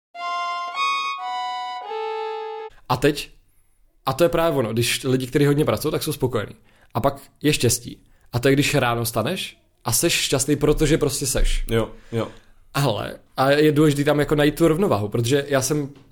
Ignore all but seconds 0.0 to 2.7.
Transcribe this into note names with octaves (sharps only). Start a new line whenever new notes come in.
F5 C6
C#6 D#6
F#5 B5
G#4 A4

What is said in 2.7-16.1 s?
A teď, a to je právě ono, když lidi, kteří hodně pracují, tak jsou spokojení. A pak je štěstí. A to je, když ráno staneš a jsi šťastný, protože prostě seš. Jo, jo. Ale a je důležité tam jako najít tu rovnováhu, protože já jsem